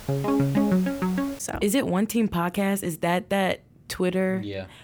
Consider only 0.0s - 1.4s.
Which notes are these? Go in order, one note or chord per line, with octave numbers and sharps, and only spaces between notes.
C#3
G#3 C#4
C#3
G#3 C#4
F#3
C#4
F#3
C#4